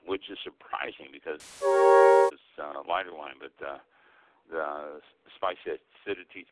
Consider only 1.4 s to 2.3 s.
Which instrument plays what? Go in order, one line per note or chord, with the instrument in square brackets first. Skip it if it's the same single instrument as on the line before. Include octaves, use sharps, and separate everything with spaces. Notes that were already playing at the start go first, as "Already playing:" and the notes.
[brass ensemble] G4 A#4 C#5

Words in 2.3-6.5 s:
it's uh, lighter wine, but uh, the spicy acidity,